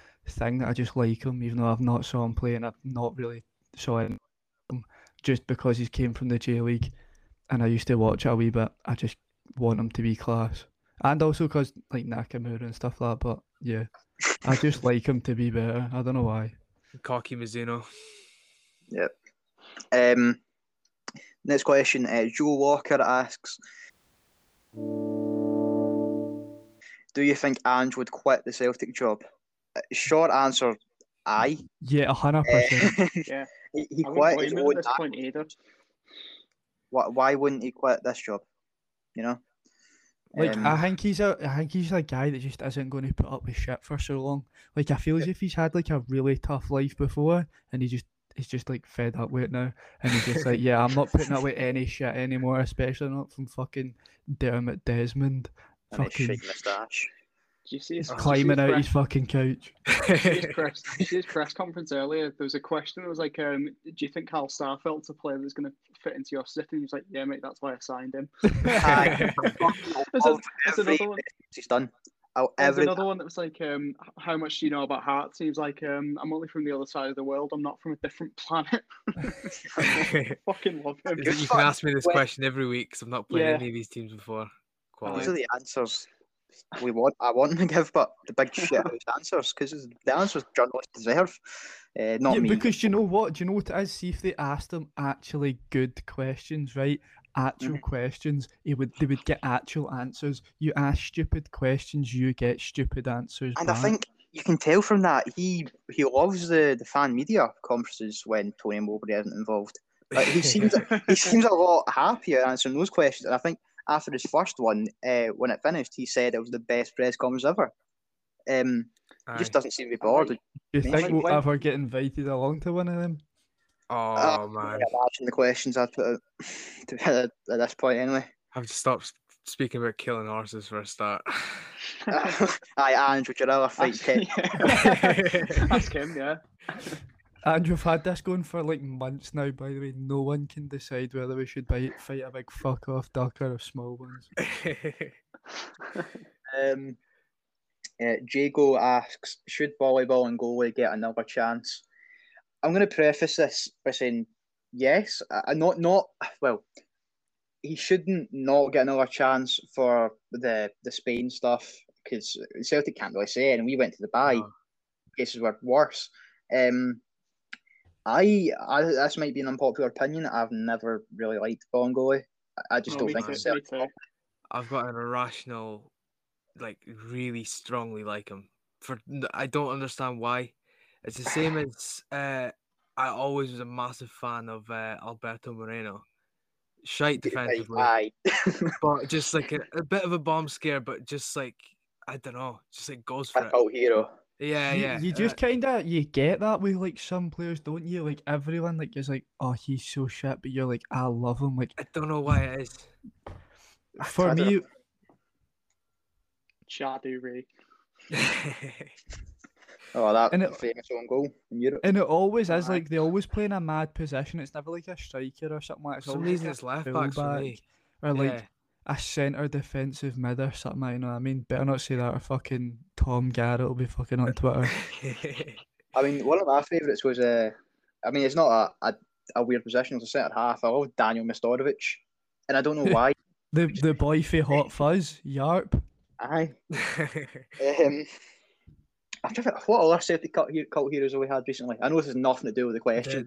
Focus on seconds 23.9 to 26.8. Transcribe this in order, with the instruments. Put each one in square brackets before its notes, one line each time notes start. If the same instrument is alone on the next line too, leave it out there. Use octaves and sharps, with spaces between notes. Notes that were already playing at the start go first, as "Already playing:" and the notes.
[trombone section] A2 D4